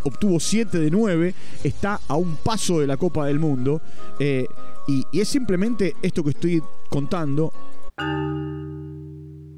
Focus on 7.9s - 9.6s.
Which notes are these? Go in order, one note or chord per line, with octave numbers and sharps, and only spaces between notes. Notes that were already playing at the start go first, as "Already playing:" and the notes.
E2 D3 D#4 G4 A5 A6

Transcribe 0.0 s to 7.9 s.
obtuvo 7 de 9, está a un paso de la Copa del Mundo. eh, y, y es simplemente esto que estoy contando,